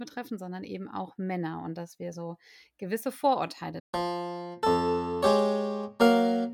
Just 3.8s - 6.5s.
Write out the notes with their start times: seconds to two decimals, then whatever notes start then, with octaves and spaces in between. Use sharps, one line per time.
3.94 F3
4.63 F2 A4
5.23 G#3 G4 C#5
6.00 F#3 A#3 A#4 F5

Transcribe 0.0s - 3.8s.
betreffen, sondern eben auch Männer und dass wir so gewisse Vorurteile